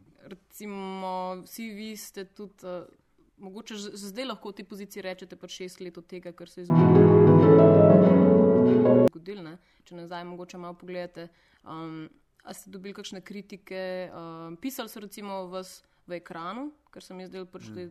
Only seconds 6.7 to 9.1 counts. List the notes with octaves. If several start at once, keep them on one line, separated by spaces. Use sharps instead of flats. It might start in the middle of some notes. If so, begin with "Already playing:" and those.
Already playing: B2 E3
G#2 F#4
G#3 G#4
G#2
E3 B4
C#4 A4
G#2 E5
G#3 D#5
F#2 C#5
C#4 B4
A3
A3
B2
G#3
B2 C#5